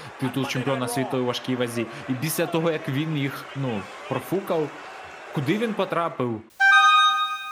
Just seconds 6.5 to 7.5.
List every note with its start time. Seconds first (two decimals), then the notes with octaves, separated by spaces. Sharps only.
6.60 G5
6.72 D#6
6.84 D#6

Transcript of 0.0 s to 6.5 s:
титул чемпіона світу у важкій вазі. І після того, як він їх ну профукав, куди він потрапив?